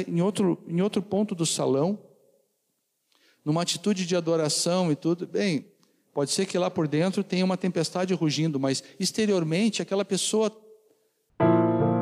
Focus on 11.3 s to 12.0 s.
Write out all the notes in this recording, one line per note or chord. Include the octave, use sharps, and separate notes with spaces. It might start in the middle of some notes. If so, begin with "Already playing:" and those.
A#2 F3 E4
A#2 F3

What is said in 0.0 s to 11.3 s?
em outro, em outro ponto do salão, numa atitude de adoração e tudo. Bem, Pode ser que lá por dentro tenha uma tempestade rugindo, mas exteriormente aquela pessoa